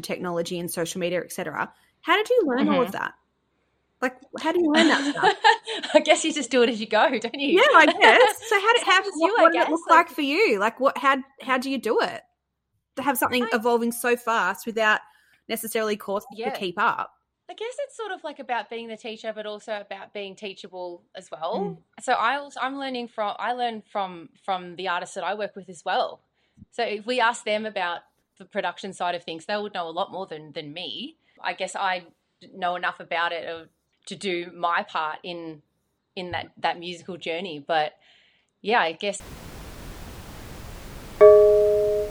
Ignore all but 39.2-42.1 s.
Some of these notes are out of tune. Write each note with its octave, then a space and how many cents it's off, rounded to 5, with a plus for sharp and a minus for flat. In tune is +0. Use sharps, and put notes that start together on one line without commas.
G#4 +15 D#5 +0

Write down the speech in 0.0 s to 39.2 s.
technology and social media, etc. How did you learn all of that? Like, how do you learn that stuff? I guess you just do it as you go don't you yeah, I guess. So, how did, how, what, you, what did it look Like- like for you? Like, what? How how do you do it to have something I- evolving so fast without necessarily courses Yeah. to keep up? I guess it's sort of like about being the teacher, but also about being teachable as well. Mm. So I also, I'm learning from I learn from from the artists that I work with as well. So if we ask them about the production side of things, they would know a lot more than than me. I guess I know enough about it to do my part in in that that musical journey. But yeah, I guess